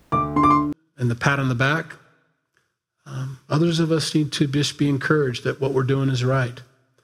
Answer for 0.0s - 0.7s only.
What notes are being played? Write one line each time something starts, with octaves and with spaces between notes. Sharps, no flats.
D2 D6
D3 C6
D6
C6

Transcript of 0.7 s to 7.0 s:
and the pat on the back. Um, others of us need to just be encouraged that what we're doing is right.